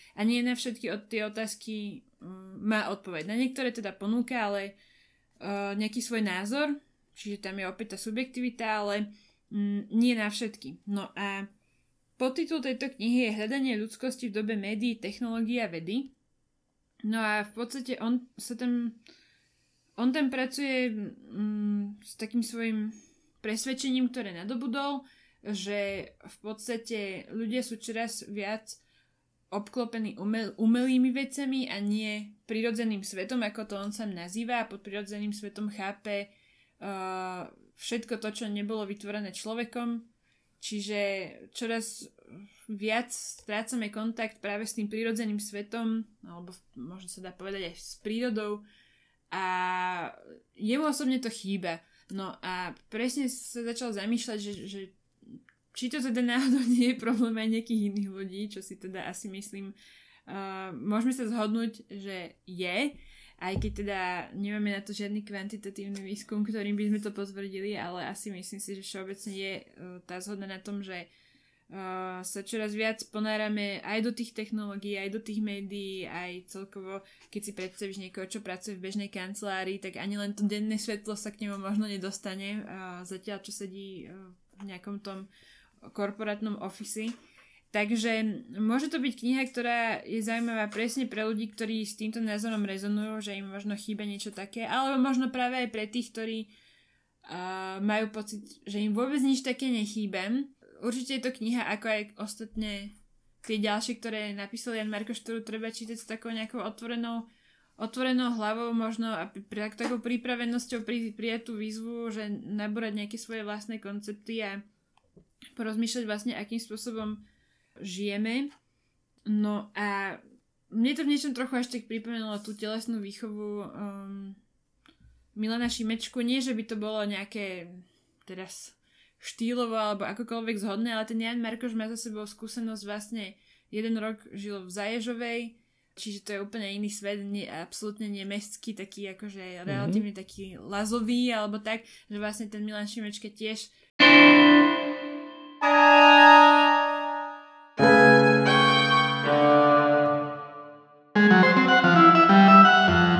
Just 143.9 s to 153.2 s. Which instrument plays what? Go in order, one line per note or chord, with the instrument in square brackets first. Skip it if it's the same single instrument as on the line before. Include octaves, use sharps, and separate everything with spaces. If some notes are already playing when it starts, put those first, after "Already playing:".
[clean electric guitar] D4 E4 C5
[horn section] D4 D#5 G#5 A#5
[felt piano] C#3 A3 B4 [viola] G#5
[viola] G5 C#6
D3
[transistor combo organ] G#3
F#3
C5
C4
F#5
F3
E4
E5
G3
E5
F#5
F2